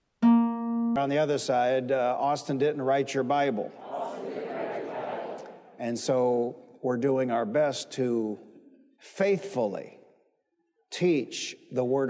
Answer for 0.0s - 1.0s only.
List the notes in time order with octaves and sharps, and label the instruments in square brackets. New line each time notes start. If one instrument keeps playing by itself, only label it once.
[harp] A#3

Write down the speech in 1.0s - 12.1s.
on the other side, uh, Austin didn't write your Bible. And so we're doing our best to faithfully teach the Word